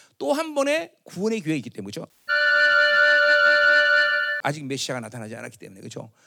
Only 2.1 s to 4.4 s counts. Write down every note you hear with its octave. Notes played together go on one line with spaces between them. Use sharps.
D5 F6 F#6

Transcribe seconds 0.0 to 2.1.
또 한 번의 구원의 기회가 있기 때문에 그렇죠?